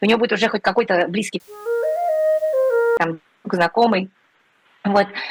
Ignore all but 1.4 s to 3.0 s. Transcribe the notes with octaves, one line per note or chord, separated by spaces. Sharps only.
G#4
A#4
D#5
F5
D#5
D#5
C5
A#4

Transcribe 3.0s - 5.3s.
там знакомый. Вот.